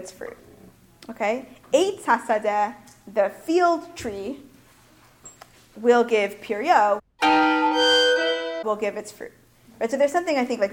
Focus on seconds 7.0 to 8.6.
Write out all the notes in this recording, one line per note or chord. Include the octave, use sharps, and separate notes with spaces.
D#4 B4 G5 A5 F6
B4 G6
E4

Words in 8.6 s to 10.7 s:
will give its fruit. Right? So there's something I think like